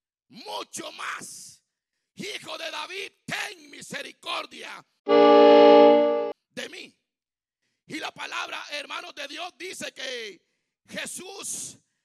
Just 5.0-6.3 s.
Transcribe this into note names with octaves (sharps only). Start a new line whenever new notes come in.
A#3 D4 G#4